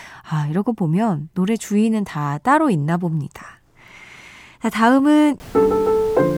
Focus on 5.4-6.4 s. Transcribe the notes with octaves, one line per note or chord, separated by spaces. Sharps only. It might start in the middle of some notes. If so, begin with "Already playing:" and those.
G2 G3 A4
A4
A4
D3 F3 C5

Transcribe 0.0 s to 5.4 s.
아, 이러고 보면 노래 주인은 다 따로 있나 봅니다. 자, 다음은